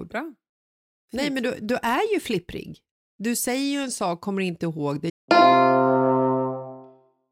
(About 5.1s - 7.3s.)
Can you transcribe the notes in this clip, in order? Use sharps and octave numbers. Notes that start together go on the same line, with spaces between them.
C3 F4